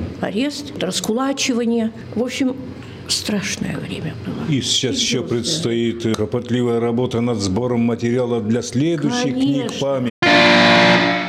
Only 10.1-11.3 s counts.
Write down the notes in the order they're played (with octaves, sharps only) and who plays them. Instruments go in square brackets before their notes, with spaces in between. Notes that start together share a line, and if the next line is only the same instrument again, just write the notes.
[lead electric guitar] D4 F4